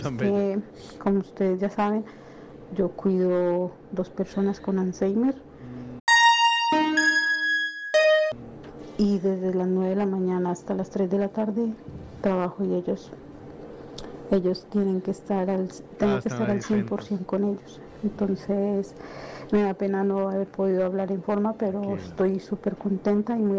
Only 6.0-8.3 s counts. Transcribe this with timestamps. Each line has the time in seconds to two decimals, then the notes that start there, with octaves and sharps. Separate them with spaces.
6.08 A#5
6.72 D#4
6.97 G#6
7.94 D#5